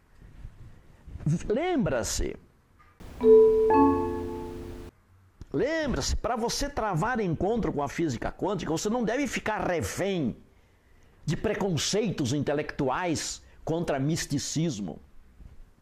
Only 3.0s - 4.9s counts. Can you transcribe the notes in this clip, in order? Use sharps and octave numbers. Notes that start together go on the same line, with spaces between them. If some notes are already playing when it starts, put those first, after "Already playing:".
B3 A4
F2 C#4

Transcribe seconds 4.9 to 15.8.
Lembra-se, para você travar encontro com a física quântica, você não deve ficar refém de preconceitos intelectuais contra misticismo.